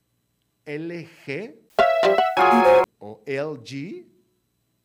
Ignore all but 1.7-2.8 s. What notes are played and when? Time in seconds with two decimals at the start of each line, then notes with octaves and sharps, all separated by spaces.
1.79 B4 C#5 E5 F5
2.03 F3 G3
2.18 F#5
2.37 F#3 F4 G#4 G#5
2.52 A#3
2.64 C5